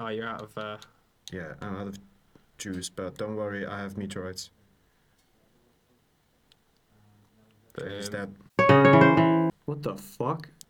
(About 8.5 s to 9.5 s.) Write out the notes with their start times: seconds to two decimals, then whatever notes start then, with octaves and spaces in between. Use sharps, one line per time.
8.59 C#5
8.69 C#3 D#5
8.85 C#5
8.93 E3
9.01 C5
9.17 E3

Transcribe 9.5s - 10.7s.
What the fuck?